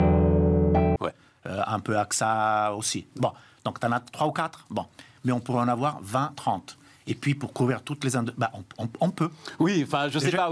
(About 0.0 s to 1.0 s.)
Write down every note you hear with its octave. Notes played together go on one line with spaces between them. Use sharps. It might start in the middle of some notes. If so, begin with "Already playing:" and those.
Already playing: E2 D3 F#3 E5 G5
E5 G5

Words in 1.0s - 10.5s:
Ouais. Euh, un peu AXA aussi. Bon, donc tu en as trois ou quatre Bon, mais on pourrait en avoir 20, 30. Et puis pour couvrir toutes les bah, on, on, peut. Oui, enfin je sais pas.